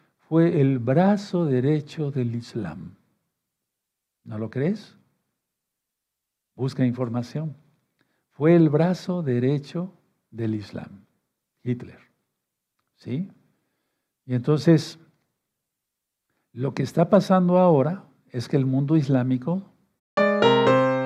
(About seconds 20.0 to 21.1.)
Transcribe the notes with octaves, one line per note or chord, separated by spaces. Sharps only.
G#3 D5
C3 A#4
C3 C5